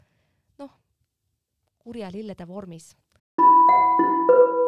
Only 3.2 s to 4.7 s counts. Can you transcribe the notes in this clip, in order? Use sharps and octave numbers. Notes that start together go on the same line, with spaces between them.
E4 B5
F#5
E4
B4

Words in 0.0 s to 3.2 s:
noh, kurja lillede vormis